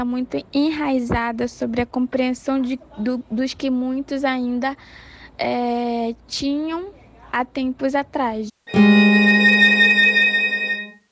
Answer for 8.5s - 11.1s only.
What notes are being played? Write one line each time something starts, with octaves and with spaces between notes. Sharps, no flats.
G3 G#3 A#6 D#7